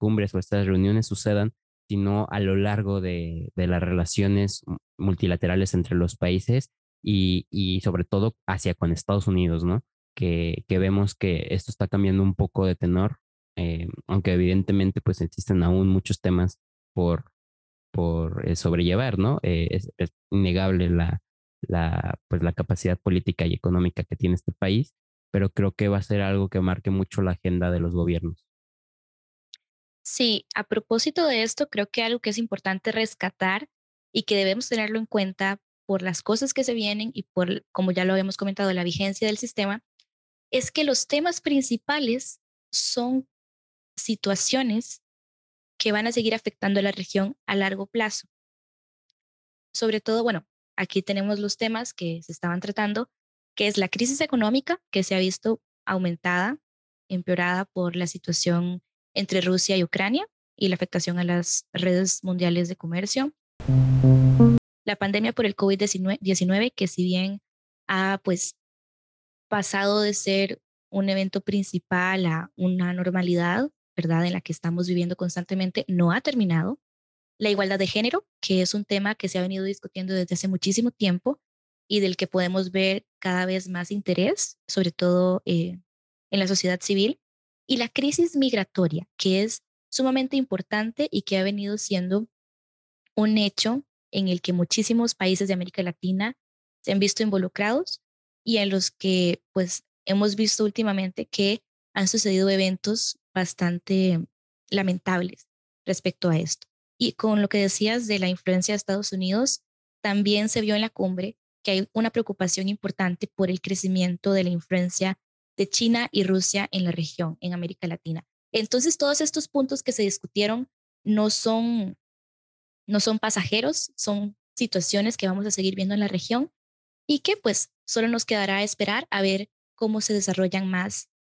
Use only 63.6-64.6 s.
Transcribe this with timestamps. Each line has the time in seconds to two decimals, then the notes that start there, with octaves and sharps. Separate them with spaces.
63.68 C3
64.04 C3
64.40 A#3